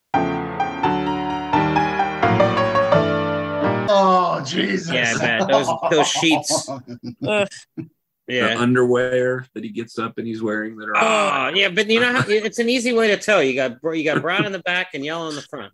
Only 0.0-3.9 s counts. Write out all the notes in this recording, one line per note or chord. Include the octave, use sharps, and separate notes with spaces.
E2 C#3 F3 A3 G5
G5
D2 D3 F#3 A5
A#5
A#5
D#2 D#3 G3 A5
G#5
G5
A#1 A2 F#3 A#3 F5
D5
C#5
C#5
G2 E3 A3 D5
A#2 G3 A#3 D#4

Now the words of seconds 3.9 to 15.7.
Oh Jesus! Yeah, I bet. Those- those sheets. Ugh. The Yeah. underwear that he gets up and he's wearing that are. Oh, yeah, but you know how it's an easy way to tell. You got you got brown in the back and yellow in the front.